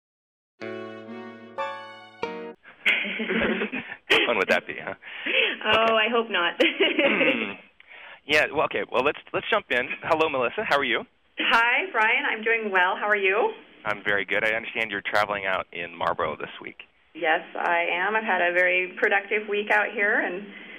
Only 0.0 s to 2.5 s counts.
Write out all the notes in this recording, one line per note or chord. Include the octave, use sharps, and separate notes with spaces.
A2 F#4
A#3 F#4
C#5 F#5 A5 D6
F#3 A#3 D#4 A#4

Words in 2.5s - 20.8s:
How fun would that be, huh? Oh, okay. I hope not. Yeah. Well, okay. Well, let's let's jump in. Hello, Melissa. How are you? Hi, Brian. I'm doing well. How are you? I'm very good. I understand you're traveling out in Marlboro this week. Yes, I am. I've had a very productive week out here and